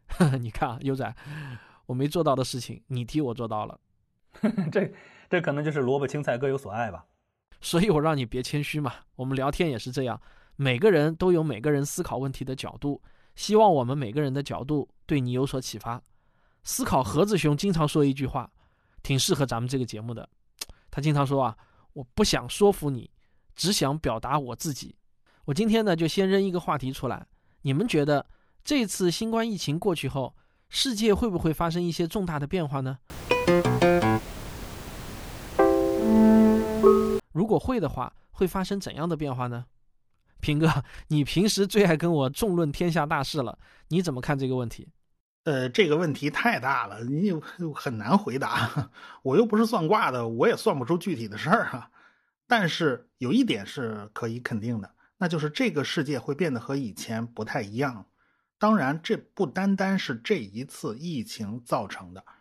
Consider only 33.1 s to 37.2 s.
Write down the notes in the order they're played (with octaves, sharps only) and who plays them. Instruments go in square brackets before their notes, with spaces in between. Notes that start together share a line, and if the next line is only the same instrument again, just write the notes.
[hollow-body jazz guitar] B4
F3
B1
F3
A2
[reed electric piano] E4 G4 C5
[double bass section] A3
[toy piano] G4 A4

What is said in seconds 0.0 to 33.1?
你看啊，优仔，我没做到的事情，你替我做到了。这这可能就是萝卜青菜各有所爱吧。所以我让你别谦虚嘛。我们聊天也是这样，每个人都有每个人思考问题的角度，希望我们每个人的角度对你有所启发。思考盒子熊经常说一句话，挺适合咱们这个节目的。他经常说啊，我不想说服你，只想表达我自己。我今天呢，就先扔一个话题出来，你们觉得这次新冠疫情过去后，世界会不会发生一些重大的变化呢？